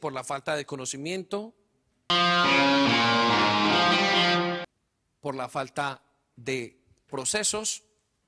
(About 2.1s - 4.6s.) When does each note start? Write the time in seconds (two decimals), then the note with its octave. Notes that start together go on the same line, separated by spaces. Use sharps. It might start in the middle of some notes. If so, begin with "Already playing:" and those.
Already playing: F3
2.44 C#3
2.86 A#2
3.29 G#2
3.65 D#3
3.69 F3
3.91 G3
4.11 F3